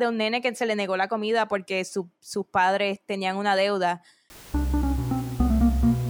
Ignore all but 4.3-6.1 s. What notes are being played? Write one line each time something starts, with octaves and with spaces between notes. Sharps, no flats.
C2 D4
D4
C#4
B2
C4
C2 B3
A3
A#3
B2 A#3